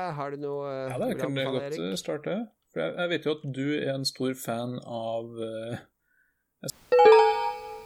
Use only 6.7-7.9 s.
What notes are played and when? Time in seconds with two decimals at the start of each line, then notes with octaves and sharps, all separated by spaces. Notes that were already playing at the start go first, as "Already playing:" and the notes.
6.92 B4
6.99 G#5
7.05 A4
7.12 A#5
7.19 G#5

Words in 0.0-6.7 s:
Har du noe Ja, det kan jeg godt starte. For jeg, vet jo at du er en stor fan av uh, Jeg